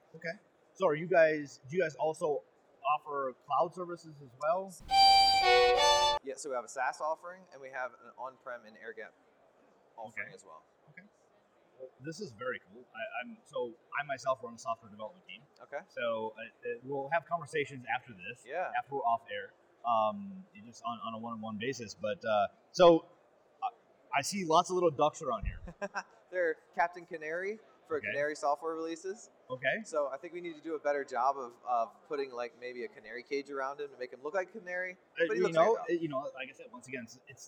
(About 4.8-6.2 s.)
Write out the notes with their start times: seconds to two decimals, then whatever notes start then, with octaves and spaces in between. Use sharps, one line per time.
4.91 G5 D7
5.43 F#4 B4
5.77 D5 A5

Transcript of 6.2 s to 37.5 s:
Yeah, so we have a SaaS offering and we have an on-prem and air gap offering Okay. as well. Okay. Well, this is very cool. I, I'm so I myself run a software development team. Okay. So uh, uh, we'll have conversations after this. Yeah. After we're off air, um, just on, on a one-on-one basis. But uh, so I see lots of little ducks around here. They're Captain Canary for Okay. Canary software releases. Okay. So I think we need to do a better job of, of putting like maybe a canary cage around him to make him look like a canary. Uh, But you know, like uh, you know, like I said, once again, it's, it's